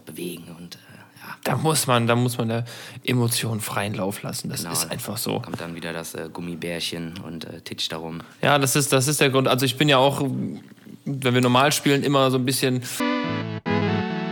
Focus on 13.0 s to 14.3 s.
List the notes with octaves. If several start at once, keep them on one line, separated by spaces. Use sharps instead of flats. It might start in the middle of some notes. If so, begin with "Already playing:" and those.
Already playing: B3 D4
A2 E3
G#2 E3 G#3 B3
G#3
F#3 A3
E3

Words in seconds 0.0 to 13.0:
bewegen. Und, äh, ja. Da muss man, da muss man der Emotion freien Lauf lassen. Das genau, ist einfach so. Kommt dann wieder das äh, Gummibärchen und äh, titscht darum. Ja, das ist, das ist der Grund. Also ich bin ja auch, wenn wir normal spielen, immer so ein bisschen